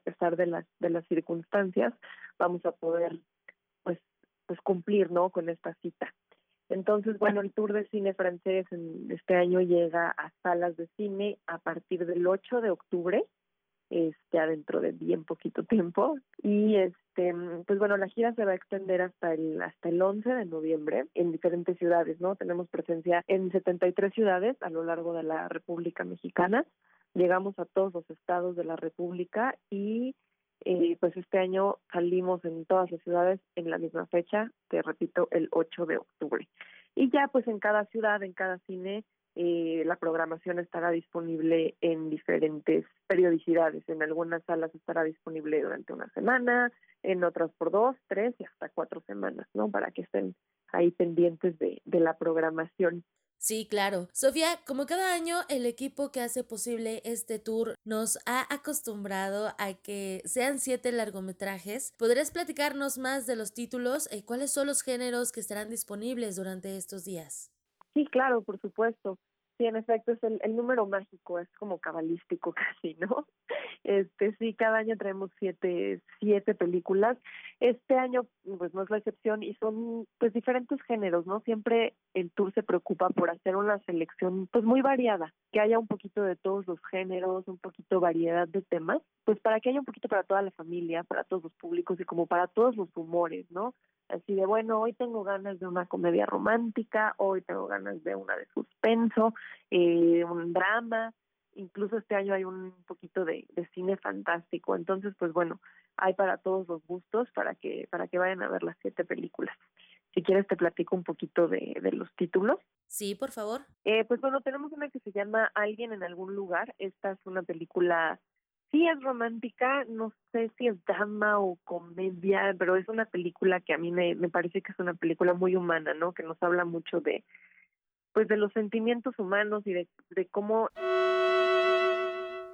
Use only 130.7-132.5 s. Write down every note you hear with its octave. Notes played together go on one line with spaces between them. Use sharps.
F#4 E5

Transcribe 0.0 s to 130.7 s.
pesar de las de las circunstancias vamos a poder pues pues cumplir no con esta cita. Entonces bueno el tour de cine francés en este año llega a salas de cine a partir del 8 de octubre este ya dentro de bien poquito tiempo y este pues bueno la gira se va a extender hasta el hasta el 11 de noviembre en diferentes ciudades no tenemos presencia en 73 ciudades a lo largo de la República Mexicana. Llegamos a todos los estados de la República y eh, pues este año salimos en todas las ciudades en la misma fecha te repito el 8 de octubre. Y ya pues en cada ciudad en cada cine eh, la programación estará disponible en diferentes periodicidades. En algunas salas estará disponible durante una semana, en otras por dos, tres y hasta cuatro semanas, ¿no? Para que estén ahí pendientes de, de la programación. Sí, claro. Sofía, como cada año, el equipo que hace posible este tour nos ha acostumbrado a que sean siete largometrajes. ¿Podrías platicarnos más de los títulos y cuáles son los géneros que estarán disponibles durante estos días? Sí, claro, por supuesto. Sí, en efecto, es el, el número mágico, es como cabalístico casi, ¿no? Este, sí, cada año traemos siete, siete películas. Este año, pues no es la excepción y son, pues, diferentes géneros, ¿no? Siempre el tour se preocupa por hacer una selección, pues, muy variada, que haya un poquito de todos los géneros, un poquito variedad de temas, pues, para que haya un poquito para toda la familia, para todos los públicos y como para todos los humores, ¿no? Así de bueno, hoy tengo ganas de una comedia romántica, hoy tengo ganas de una de suspenso, eh, un drama, incluso este año hay un poquito de, de cine fantástico, entonces pues bueno, hay para todos los gustos para que para que vayan a ver las siete películas. Si quieres te platico un poquito de, de los títulos. Sí, por favor. Eh, pues bueno, tenemos una que se llama Alguien en algún lugar. Esta es una película sí es romántica, no sé si es drama o comedia, pero es una película que a mí me, me parece que es una película muy humana, ¿no? Que nos habla mucho de pues de los sentimientos humanos y de, cómo